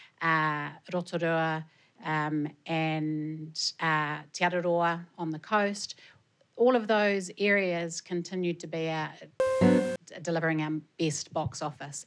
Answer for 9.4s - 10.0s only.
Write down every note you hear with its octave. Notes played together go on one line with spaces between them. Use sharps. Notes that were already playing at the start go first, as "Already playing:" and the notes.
Already playing: C5
F#3 B3 D4